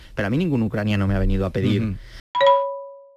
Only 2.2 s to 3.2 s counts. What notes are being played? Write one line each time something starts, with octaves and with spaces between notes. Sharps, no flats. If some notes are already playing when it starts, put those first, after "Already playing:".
B5
C#5
B5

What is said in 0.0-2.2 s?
pero a mí ningún ucraniano me ha venido a pedir,